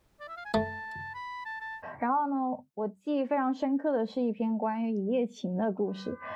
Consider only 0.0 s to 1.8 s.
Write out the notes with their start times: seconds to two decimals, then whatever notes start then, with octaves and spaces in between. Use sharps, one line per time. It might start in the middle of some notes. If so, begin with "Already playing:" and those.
0.20 D5
0.28 E5
0.37 F5
0.45 G#5
0.54 A3 A5
1.14 B5
1.45 A5
1.61 A5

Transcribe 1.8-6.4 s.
然后呢，我记忆非常深刻的是一篇关于一夜情的故事，